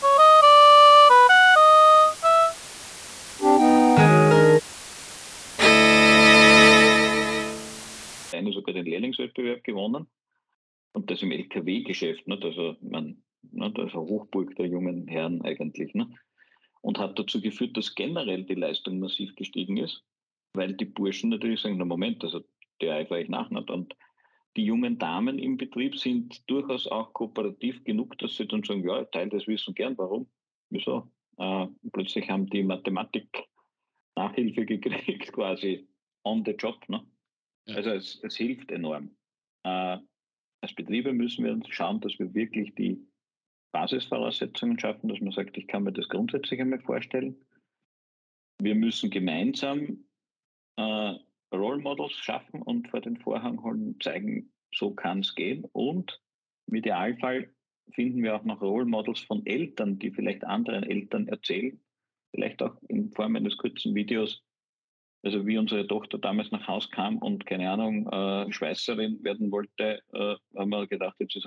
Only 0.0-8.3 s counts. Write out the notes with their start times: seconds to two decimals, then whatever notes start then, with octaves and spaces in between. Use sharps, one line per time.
0.03 C#5
0.18 D#5
0.42 D5
1.10 B4
1.29 F#5
1.56 D#5
2.24 E5
3.42 C4 D4 G4
3.57 B3 D#4 G5
3.96 D#3 G#3 G#4
4.09 F#4 C#5
4.31 D4 A#4
5.58 D2 E4 A4 D#5 A#6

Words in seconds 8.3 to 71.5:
eine sogar den Lehrlingswettbewerb gewonnen. Und das im LKW-Geschäft, also man, nicht? also Hochburg der jungen Herren eigentlich. Nicht? Und hat dazu geführt, dass generell die Leistung massiv gestiegen ist, weil die Burschen natürlich sagen, na Moment, also der eifere ich nach nicht. Und die jungen Damen im Betrieb sind durchaus auch kooperativ genug, dass sie dann sagen, ja, ich teile das Wissen gern, warum? Wieso? Äh, plötzlich haben die Mathematik Nachhilfe gekriegt, quasi on the job. Ne? Ja. Also es, es, hilft enorm. Äh, als Betriebe müssen wir uns schauen, dass wir wirklich die Basisvoraussetzungen schaffen, dass man sagt, ich kann mir das grundsätzlich einmal vorstellen. Wir müssen gemeinsam äh, Role Models schaffen und vor den Vorhang holen, zeigen, so kann es gehen. Und im Idealfall finden wir auch noch Role Models von Eltern, die vielleicht anderen Eltern erzählen, vielleicht auch in Form eines kurzen Videos, also wie unsere Tochter damals nach Hause kam und keine Ahnung, äh, Schweißerin werden wollte, äh, haben wir gedacht, jetzt ist